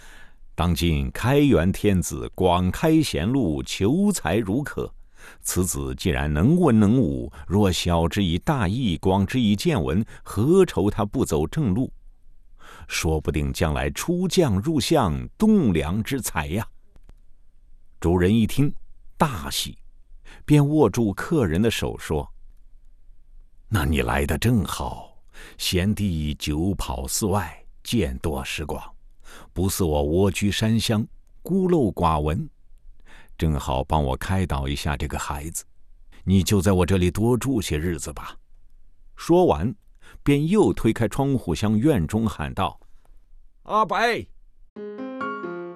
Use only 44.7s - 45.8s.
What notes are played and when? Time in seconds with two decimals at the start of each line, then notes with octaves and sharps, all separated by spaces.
44.76 G#3
44.98 C4
45.21 G#3 C#6 F6
45.43 F3